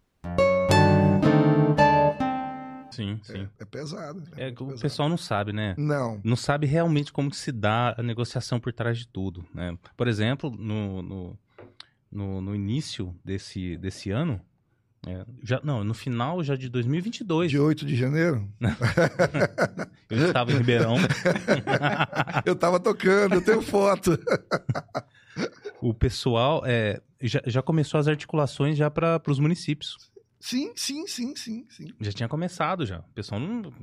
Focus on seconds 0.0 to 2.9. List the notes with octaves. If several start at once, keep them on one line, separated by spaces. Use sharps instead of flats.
F2
F#2 C#5
G2 D3 D#3 F#4 C5 A5
D3 D#3 A3 C4 D4 D#4
D#2 D3 G#3 D5 A5
C4